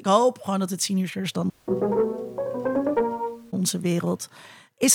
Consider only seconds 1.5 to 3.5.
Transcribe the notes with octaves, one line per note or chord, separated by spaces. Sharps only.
B2 F#3 G3 F#4
G#3 G#4
A#4
A3 A4
C#5
C5
B3 B4
C4 C5
C#4 C#5
D4 D5
A#3 A#4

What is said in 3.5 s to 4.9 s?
onze wereld. Is